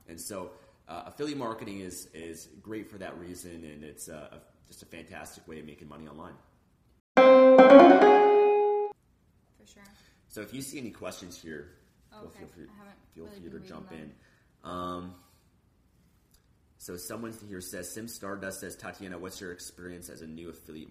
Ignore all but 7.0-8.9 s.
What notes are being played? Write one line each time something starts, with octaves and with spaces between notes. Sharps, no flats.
C4
C4
C#4
F4
F#4
G#4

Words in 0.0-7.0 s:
And so uh, affiliate marketing is is great for that reason, and it's uh, a, just a fantastic way of making money online.